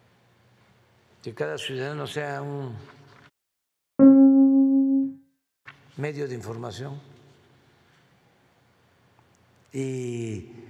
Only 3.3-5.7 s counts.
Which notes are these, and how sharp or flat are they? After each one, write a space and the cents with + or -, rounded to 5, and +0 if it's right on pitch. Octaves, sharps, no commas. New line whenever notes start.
C#4 -45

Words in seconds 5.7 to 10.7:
medios de información y